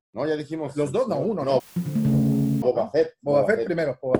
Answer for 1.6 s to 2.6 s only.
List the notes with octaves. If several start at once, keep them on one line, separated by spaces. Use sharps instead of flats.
F3
D3
A3
C#3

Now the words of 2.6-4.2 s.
Boba Fett. Boba Fett primero, Boba